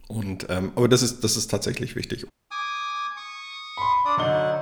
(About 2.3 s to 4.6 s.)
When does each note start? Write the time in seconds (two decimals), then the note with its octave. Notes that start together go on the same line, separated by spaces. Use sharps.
2.51 G#5 D6 D#6
3.17 C#6 D#6
3.77 B5 C6
4.05 D4 D5 D#6
4.17 D3 F#3 D#4 F#5 G7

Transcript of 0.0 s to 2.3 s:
Und ähm, aber das ist, das ist tatsächlich wichtig.